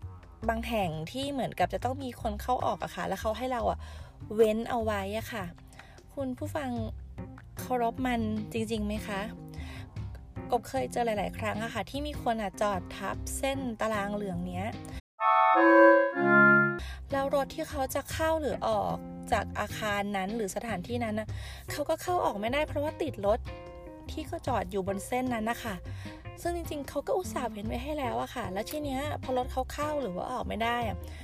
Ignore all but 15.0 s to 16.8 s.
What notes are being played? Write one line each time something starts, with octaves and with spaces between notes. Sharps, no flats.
E5 F#5 A5 C#6 D#6 E6
E4 C5 C#5
C#3 G#3 C#4 F4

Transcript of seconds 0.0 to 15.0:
บางแห่งที่เหมือนกับจะต้องมีคนเข้าออกอะค่ะ แล้วเขาให้เราอะเว้นเอาไว้อะค่ะคุณผู้ฟังเคารพมันจริงๆไหมคะกบเคยเจอหลาย ๆ ครั้งอะค่ะ ที่มีคนอะจอดทับเส้นตารางเหลืองเนี้ย